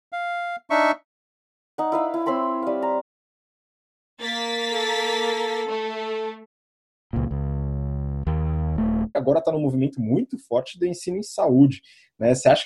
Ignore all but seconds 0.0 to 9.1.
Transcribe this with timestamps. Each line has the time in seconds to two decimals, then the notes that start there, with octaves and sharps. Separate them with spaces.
0.12 F5
0.70 D4 D#4 E5 C#6
1.78 D#4 F#5
1.92 E4 B4 F5
2.14 E4
2.26 C4 C#5 B5 C6
2.63 G3 F5
2.82 A#5
4.20 A#3 A6 B6
4.71 A4
5.68 A3
7.13 C#2 A#2
7.31 C#2
8.27 D#2
8.76 D#1 A3